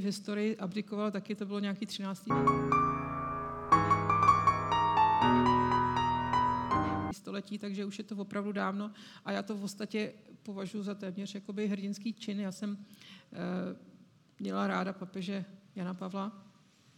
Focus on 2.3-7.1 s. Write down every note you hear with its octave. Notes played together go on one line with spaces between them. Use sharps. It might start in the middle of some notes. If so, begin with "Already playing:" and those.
Already playing: E2 C#3 E3 C#6
C#6
D6
G#2 E3 C#6
C#6
D6
D6
C#6
C#6
A#5
A5
E2 B2 A#5
B5
B5
A#5
B5
G2 D#3 C6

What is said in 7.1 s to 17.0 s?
století, takže už je to opravdu dávno a já to v podstatě považuji za téměř jakoby hrdinský čin. Já jsem e, měla ráda papeže Jana Pavla,